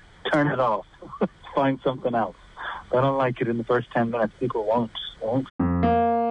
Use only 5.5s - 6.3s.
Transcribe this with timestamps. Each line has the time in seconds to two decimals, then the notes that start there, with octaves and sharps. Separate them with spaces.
5.59 F2
5.83 A#3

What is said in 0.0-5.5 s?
turn it off. Find something else. If I don't like it in the first ten minutes, people won't won't